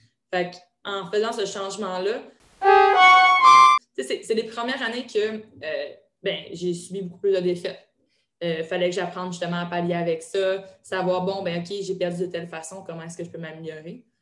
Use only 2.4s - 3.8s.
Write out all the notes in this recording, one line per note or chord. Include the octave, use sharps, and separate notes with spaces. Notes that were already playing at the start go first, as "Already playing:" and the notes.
G4 G#4
F#5 C#6
C6 D6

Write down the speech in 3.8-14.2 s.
c'est les premières années que euh, ben, j'ai subi beaucoup plus de défaites. Il euh, fallait que j'apprenne justement à pallier avec ça, savoir, bon, ben OK, j'ai perdu de telle façon, comment est-ce que je peux m'améliorer?